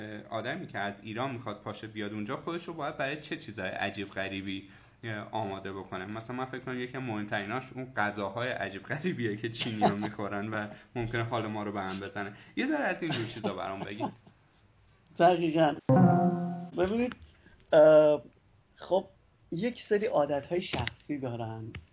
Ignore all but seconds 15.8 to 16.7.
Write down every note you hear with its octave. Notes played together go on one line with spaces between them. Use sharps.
C3
F#3
F3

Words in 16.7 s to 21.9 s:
ببینید خب یک سری عادت های شخصی دارن